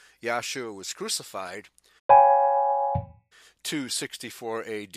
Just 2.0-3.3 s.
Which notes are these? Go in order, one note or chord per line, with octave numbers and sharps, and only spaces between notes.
C#5 F5 G5 G#5 B5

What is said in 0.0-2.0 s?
Yahshua was crucified